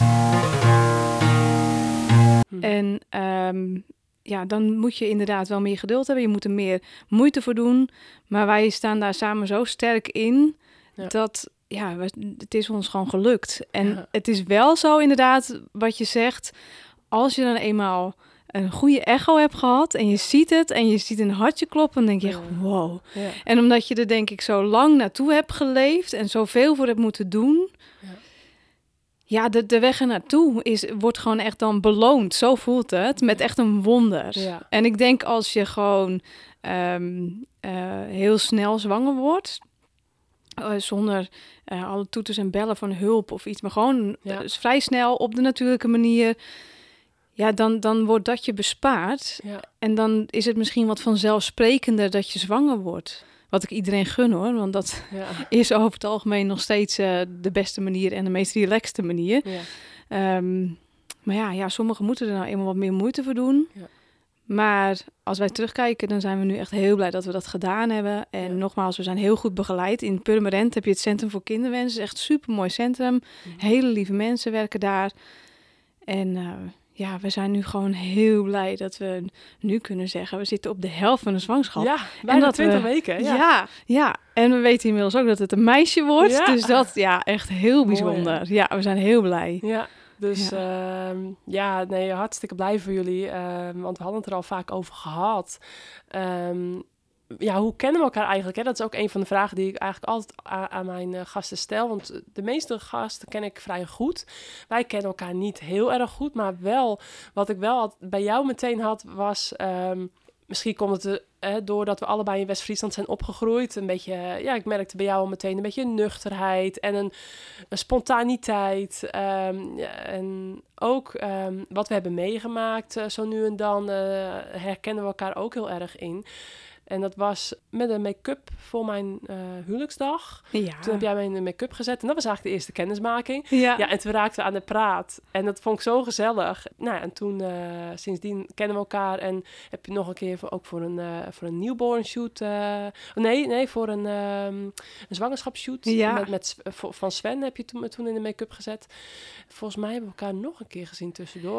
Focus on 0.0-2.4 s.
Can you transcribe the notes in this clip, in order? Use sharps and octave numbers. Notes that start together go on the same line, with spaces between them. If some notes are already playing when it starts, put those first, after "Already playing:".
Already playing: A#2 D#3
F3
D#3
C#3
A#2 D#3
A#2 D#3
A#2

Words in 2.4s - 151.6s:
Mhm. En ehm, ja, dan moet je inderdaad wel meer geduld hebben. Je moet er meer moeite voor doen. Maar wij staan daar samen zo sterk in Ja. dat ja, het is ons gewoon gelukt. En Ja. het is wel zo inderdaad wat je zegt. Als je dan eenmaal een goede echo hebt gehad en je ziet het en je ziet een hartje kloppen, dan denk je echt, wow. Ja. En omdat je er denk ik zo lang naartoe hebt geleefd en zoveel voor hebt moeten doen. Ja. Ja, de, de weg er naartoe is, wordt gewoon echt dan beloond. Zo voelt het, met echt een wonder. Ja. En ik denk als je gewoon ehm, eh, heel snel zwanger wordt, eh, zonder eh, alle toeters en bellen van hulp of iets, maar gewoon vrij snel op de natuurlijke manier, ja, dan, dan wordt dat je bespaard. Ja. En dan is het misschien wat vanzelfsprekender dat je zwanger wordt. Wat ik iedereen gun hoor, want dat Ja. is over het algemeen nog steeds eh, de beste manier en de meest relaxte manier. Ja. Ehm, maar ja, ja, sommigen moeten er nou eenmaal wat meer moeite voor doen. Ja. Maar als wij terugkijken, dan zijn we nu echt heel blij dat we dat gedaan hebben. En Ja. nogmaals, we zijn heel goed begeleid. In Purmerend heb je het Centrum voor Kinderwens. Het is echt een supermooi centrum. Mhm. Hele lieve mensen werken daar. En eh, ja, we zijn nu gewoon heel blij dat we nu kunnen zeggen... we zitten op de helft van de zwangerschap. Ja, bijna dat 20 we- weken. Ja. Ja. ja, En we weten inmiddels ook dat het een meisje wordt. Ja. Dus dat, ja, echt heel Mooi, bijzonder. ja, we zijn heel blij. Ja, dus Ja. ja, ja nee, hartstikke blij voor jullie. ehm, want we hadden het er al vaak over gehad. Ehm, ja, hoe kennen we elkaar eigenlijk? Hè? Dat is ook een van de vragen die ik eigenlijk altijd aan mijn eh, gasten stel. Want de meeste gasten ken ik vrij goed. Wij kennen elkaar niet heel erg goed. Maar wel, wat ik wel bij jou meteen had, was... ehm, misschien komt het er, eh, doordat we allebei in West-Friesland zijn opgegroeid. Een beetje, eh, ja, ik merkte bij jou al meteen een beetje nuchterheid en een, spontaniteit. ehm, en ook ehm, wat we hebben meegemaakt, eh, zo nu en dan, eh, herkennen we elkaar ook heel erg in. En dat was met een make-up voor mijn eh, huwelijksdag. Ja. Toen heb jij mij in de make-up gezet. En dat was eigenlijk de eerste kennismaking. ja. Ja, en toen raakten we aan de praat. En dat vond ik zo gezellig. Nou, en toen, eh, sindsdien kennen we elkaar. En heb je nog een keer voor, ook voor een, eh, voor een newborn shoot. nee, nee, voor een, ehm een zwangerschapsshoot. Ja. Met, met, van Sven heb je toen, toen in de make-up gezet. Volgens mij hebben we elkaar nog een keer gezien tussendoor.